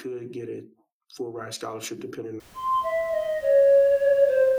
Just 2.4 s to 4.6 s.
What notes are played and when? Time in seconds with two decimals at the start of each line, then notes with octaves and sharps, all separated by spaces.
2.55 C6
2.83 E5
3.12 D#5
3.42 C#5
4.27 C5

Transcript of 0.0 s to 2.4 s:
could get a full ride scholarship depending